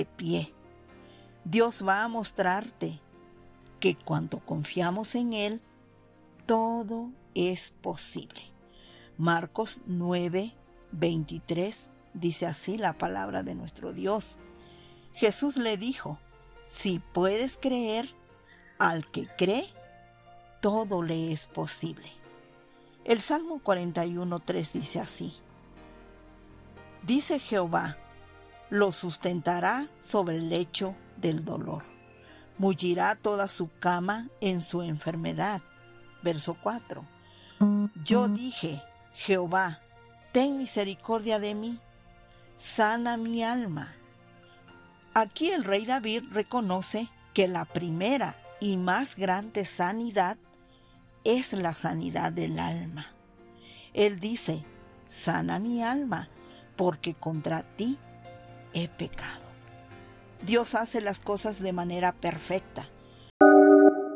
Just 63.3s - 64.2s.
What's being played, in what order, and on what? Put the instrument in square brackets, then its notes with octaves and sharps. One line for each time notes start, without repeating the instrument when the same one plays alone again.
[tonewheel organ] D4 G4 D#5 F#5